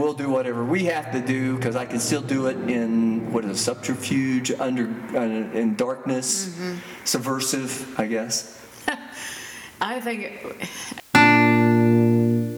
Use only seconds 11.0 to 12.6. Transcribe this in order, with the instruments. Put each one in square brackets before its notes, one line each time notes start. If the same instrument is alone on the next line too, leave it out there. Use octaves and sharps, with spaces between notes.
[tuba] A#2 [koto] D4